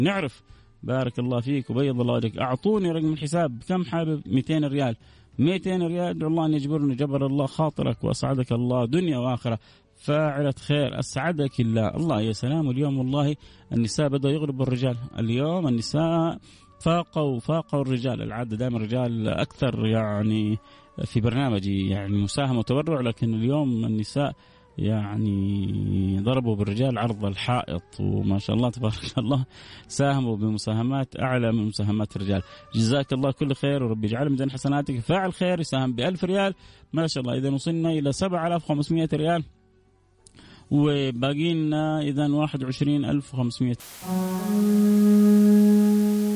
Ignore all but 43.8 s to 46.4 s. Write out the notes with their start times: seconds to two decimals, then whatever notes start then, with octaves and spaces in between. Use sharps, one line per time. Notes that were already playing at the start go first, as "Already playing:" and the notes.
44.03 F#3
44.38 G#3